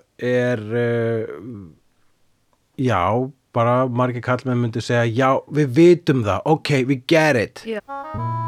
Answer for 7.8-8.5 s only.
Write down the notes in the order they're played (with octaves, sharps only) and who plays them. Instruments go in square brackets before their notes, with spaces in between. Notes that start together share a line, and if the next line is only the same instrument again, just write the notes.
[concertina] C#4
D#4
[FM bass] G#2
[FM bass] A#2 [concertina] E4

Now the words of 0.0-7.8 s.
er uh, já bara margir kallmenn myndu segja já við vitum það, ok, we get it Já.